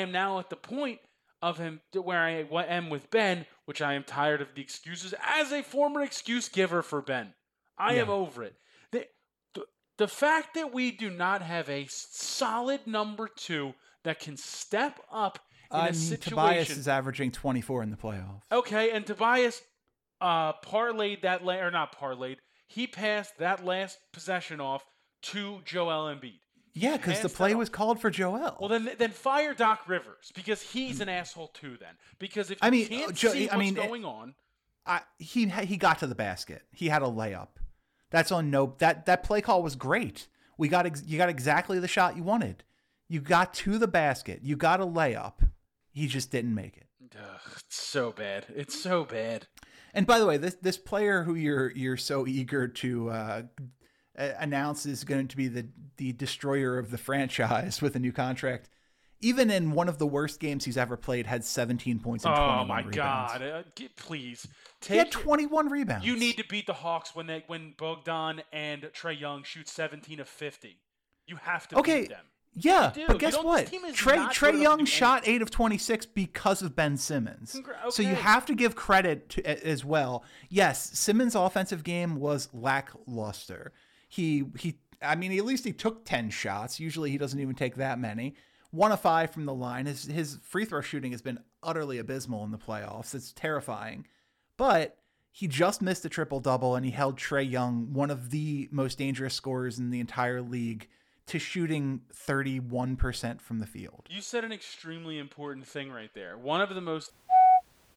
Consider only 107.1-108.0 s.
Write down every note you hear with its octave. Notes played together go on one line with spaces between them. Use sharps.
F#5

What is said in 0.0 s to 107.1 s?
am now at the point of him to where I am with Ben, which I am tired of the excuses as a former excuse giver for Ben. I am over it. The, the, the fact that we do not have a solid number two that can step up in a situation. tobias is averaging 24 in the playoffs Okay, and Tobias uh, parlayed that, la- or not parlayed, he passed that last possession off to Joel Embiid. Yeah because the play was called for joel Well, then, then fire Doc Rivers because he's an asshole too. Then because if I you mean, can't Jo- see I what's mean, it- going on, I, he he got to the basket. He had a layup. That's on no that that play call was great. We got ex, you got exactly the shot you wanted. You got to the basket. You got a layup. He just didn't make it. ugh, it's so bad. It's so bad. And by the way, this this player who you're you're so eager to uh, a- announce is going to be the the destroyer of the franchise with a new contract. Even in one of the worst games he's ever played, had 17 points and 21 Oh my rebounds. god! Uh, get- please He had 21 rebounds. you need to beat the Hawks when they when Bogdan and Trae Young shoot seventeen of fifty. You have to Okay. beat them. Yeah, but guess what? this team is Trae Trae good enough to Young shot eight of twenty six because of Ben Simmons. Congra- So you have to give credit to, as well. Yes, Simmons' offensive game was lackluster. He he. I mean, at least he took ten shots. Usually, he doesn't even take that many. one of five from the line. His his free throw shooting has been utterly abysmal in the playoffs. It's terrifying. But he just missed a triple double and he held Trae Young, one of the most dangerous scorers in the entire league, to shooting 31% from the field. You said an extremely important thing right there. One of the most